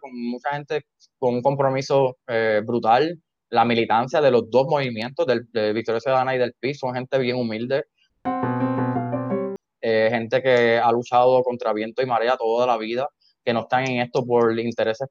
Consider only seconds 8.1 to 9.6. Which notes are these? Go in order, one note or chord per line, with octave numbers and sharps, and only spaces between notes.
C4 F#5
B2
C4
B2
B2 F5
C4 D5
G3 C#5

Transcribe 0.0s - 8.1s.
con mucha gente con un compromiso eh, brutal. La militancia de los dos movimientos, del, de Victoria Ciudadana y del PIS, son gente bien humilde,